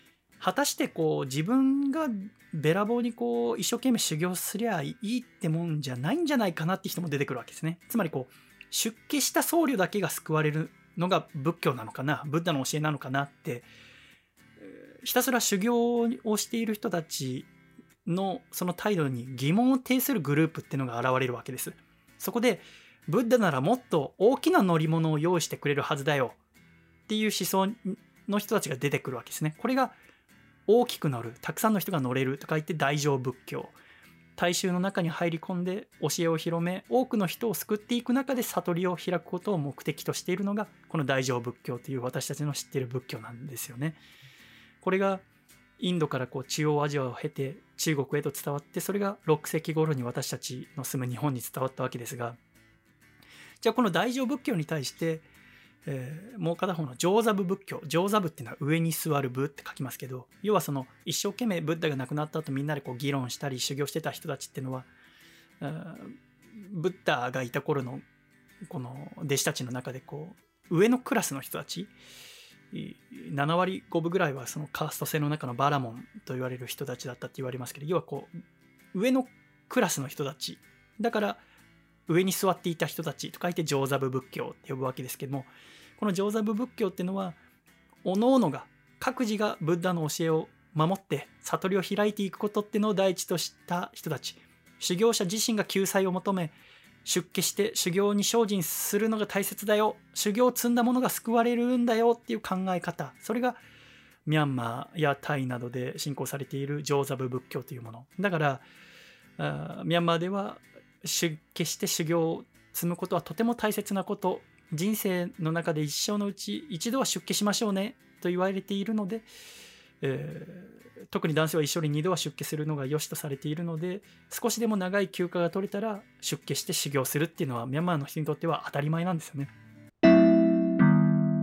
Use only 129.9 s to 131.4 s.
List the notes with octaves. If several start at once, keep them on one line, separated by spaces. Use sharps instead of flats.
F#3 A3 C4 E4 E5
D#3 G3 B3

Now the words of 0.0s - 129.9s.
果たしてこう、自分がべらぼうにこう、一生懸命修行すりゃいいってもんじゃないんじゃないかなって人も出てくるわけですね。つまりこう、出家した僧侶だけが救われるのが仏教なのかな、ブッダの教えなのかなって、ひたすら修行をしている人たちのその態度に疑問を呈するグループっていうのが現れるわけです。そこで、ブッダならもっと大きな乗り物を用意してくれるはずだよっていう思想の人たちが出てくるわけですね。これが大きく乗る、たくさんの人が乗れると書いて大乗仏教。大衆の中に入り込んで教えを広め、多くの人を救っていく中で悟りを開くことを目的としているのが、この大乗仏教という私たちの知っている仏教なんですよね。これが インドからこう中央アジアを経て中国へと伝わって、それが6世紀頃に私たちの住む日本に伝わったわけですが、じゃあこの大乗仏教に対して、えー、もう片方の上座部仏教。上座部っていうのは上に座る部って書きますけど、要はその一生懸命ブッダが亡くなった後みんなでこう議論したり修行してた人たちっていうのは、ブッダがいた頃のこの弟子たちの中でこう、上のクラスの人たち、7割5分ぐらいはそのカースト制の中のバラモンと言われる人たちだったって言われますけど、要はこ う、上のクラスの人たち。だから、上に座っていた人たちと書いて上座部仏教って呼ぶわけですけども、この上座部仏教っていうのは、各々が、各自がブッダの教えを守って悟りを開いていくことっていうのを第一とした人たち。修行者自身が救済を求め、出家して修行に精進するのが大切だよ。修行を積んだ者が救われるんだよっていう考え方。それがミャンマーやタイなどで信仰されている上座部仏教というもの。だから、ミャンマーでは出家して修行を積むことはとても大切なこと、人生の中で一生のうち一度は出家しましょうねと言われているので、えー、特に男性は一生に二度は出家するのが良しとされているので、少しでも長い休暇が取れたら出家して修行するっていうのはミャンマーの人にとっては当たり前なんですよね。